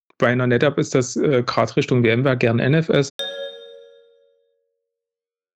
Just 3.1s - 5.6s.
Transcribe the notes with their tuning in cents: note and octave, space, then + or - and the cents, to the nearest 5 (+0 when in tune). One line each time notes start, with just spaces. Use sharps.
A#4 +0 C#5 +0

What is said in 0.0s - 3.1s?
bei einer NetApp ist das äh, gerade Richtung VMware gern NFS.